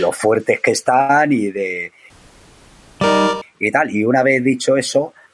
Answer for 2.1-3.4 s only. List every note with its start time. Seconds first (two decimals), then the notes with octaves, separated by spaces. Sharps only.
3.01 G3 D#4 A#4 D5